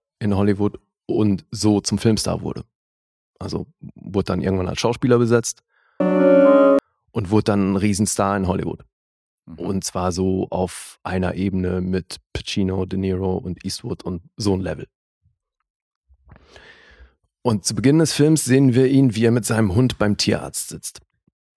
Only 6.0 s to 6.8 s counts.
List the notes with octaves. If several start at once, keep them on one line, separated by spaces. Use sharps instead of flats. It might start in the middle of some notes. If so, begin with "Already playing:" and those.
Already playing: F#3 D4
C#4
G#3